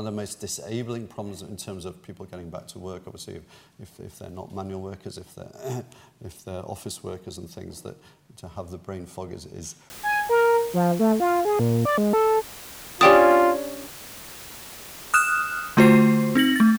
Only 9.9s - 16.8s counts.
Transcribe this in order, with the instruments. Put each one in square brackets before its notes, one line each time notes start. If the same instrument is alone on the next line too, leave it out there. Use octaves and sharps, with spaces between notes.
[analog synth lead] G#5
A#4
F3
A3
F4
G#4
A#2
D5
G#3
A4
[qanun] C#4 D4 A5 [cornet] F4 [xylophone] G4 G5 D#6
[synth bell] D#6 F6 F#6 E7
D3 A3 F4 F#4 C5 C7
C4 D#4 A#6 F#7
A3 A6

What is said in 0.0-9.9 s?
of the most disabling problems in terms of people getting back to work. Obviously, if, if, if they're not manual workers, if they're, if they're office workers and things, that to have the brain fog is, is,